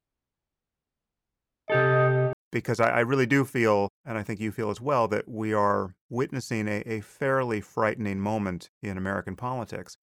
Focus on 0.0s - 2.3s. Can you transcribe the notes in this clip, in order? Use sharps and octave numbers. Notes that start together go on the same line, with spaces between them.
C3 G4 A4 D#5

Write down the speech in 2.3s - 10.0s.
because I, I, really do feel, and I think you feel as well, that we are witnessing a, a, fairly frightening moment in American politics.